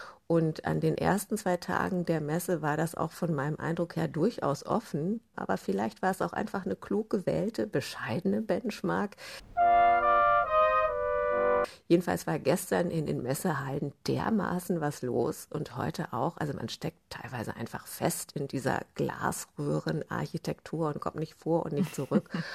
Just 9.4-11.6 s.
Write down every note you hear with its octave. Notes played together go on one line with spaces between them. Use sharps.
B3 F4 D5 F5
D5 F5
C5 D#5
B4 D5
G3 B3 F4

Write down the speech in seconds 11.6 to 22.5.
Jedenfalls war gestern in den Messehallen dermaßen was los und heute auch. Also man steckt teilweise einfach fest in dieser Glasröhrenarchitektur und kommt nicht vor und nicht zurück.